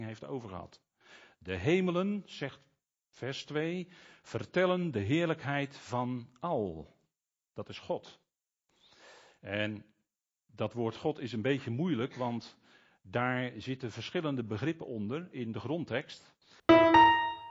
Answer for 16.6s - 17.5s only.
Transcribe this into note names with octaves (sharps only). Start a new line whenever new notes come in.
E4
A#5